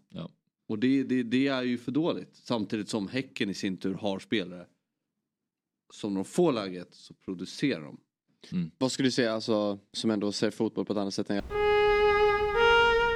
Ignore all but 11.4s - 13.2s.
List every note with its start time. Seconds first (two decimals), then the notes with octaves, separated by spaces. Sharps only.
11.54 G#4
12.57 A#4